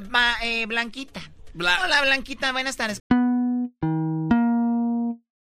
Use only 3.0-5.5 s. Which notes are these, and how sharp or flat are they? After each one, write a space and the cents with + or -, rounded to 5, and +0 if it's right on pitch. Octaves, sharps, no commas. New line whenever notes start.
B3 -5
D#3 +40
A#3 +15